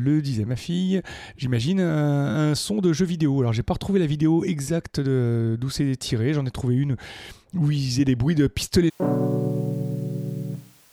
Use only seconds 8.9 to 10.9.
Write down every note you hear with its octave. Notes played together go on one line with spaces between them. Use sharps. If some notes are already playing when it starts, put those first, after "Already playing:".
B2 D3 F#3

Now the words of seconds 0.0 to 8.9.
le disait ma fille, j'imagine un, son de jeu vidéo. Alors j'ai pas retrouvé la vidéo exacte d'où c'est tiré. J'en ai trouvé une où il faisait des bruits de pistolet